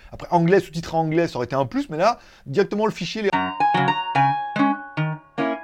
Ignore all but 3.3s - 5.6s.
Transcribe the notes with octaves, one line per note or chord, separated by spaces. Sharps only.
F#2 A#5
G#5
C#3 F#3
A#5
C#3 G#5
G#3 C#4
D#3
A#3 C#4 E4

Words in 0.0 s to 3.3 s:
Après, anglais, sous-titré anglais, ça aurait été un plus, mais là, directement le fichier, les